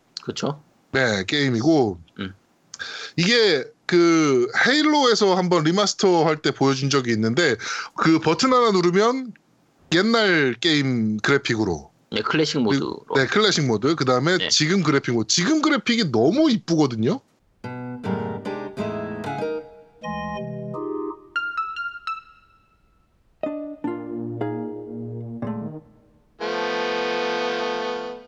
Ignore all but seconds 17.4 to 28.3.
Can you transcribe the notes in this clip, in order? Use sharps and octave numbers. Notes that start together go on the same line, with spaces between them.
B2
F#2 A2 C#3 G3 G#3 A#4
C3 G#3 D4 D#4 G4
E2 A2 G#3 D#4 E4 E5
C#3 E4 F5 F#5 G#5
D#4 A#4
D2 E3 G#3 G#5 C6 A#6
C3 E3 G#3
D#4 F4 G4 G#4
F6
E6
F6
E6
D4 D#5
A#2 D4 F4
D#4 G#4 F5
D1 A#2 G#3 A3
D#3
F3 A3 B3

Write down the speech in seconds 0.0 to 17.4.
그렇죠. 네 게임이고 음. 이게 그 헤일로에서 한번 remaster 할 때 보여준 적이 있는데 그 버튼 하나 누르면 옛날 게임 그래픽으로 네, 클래식 모드로. 네 클래식 모드 그 다음에 네. 지금 그래픽 모드 지금 그래픽이 너무 이쁘거든요.